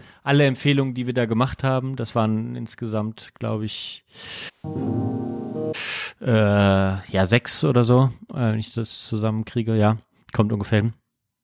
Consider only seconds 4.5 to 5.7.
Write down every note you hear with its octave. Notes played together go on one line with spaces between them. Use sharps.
D#3
C3
G#2
A#2
C3
D#3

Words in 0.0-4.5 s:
alle Empfehlungen, die wir da gemacht haben, das waren insgesamt, glaube ich,